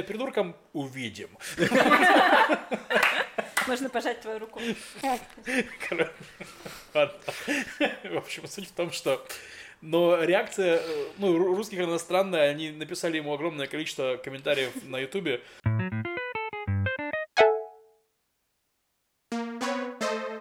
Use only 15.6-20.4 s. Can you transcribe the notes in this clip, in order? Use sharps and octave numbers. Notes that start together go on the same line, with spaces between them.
A2
F#3
A2
F4
B4
A4
G#4
G2
C5
D4
D#5
A4 E5 F#5 G#5
A#3
B3 C4 B4 C#5
A3 A4 C5 D#5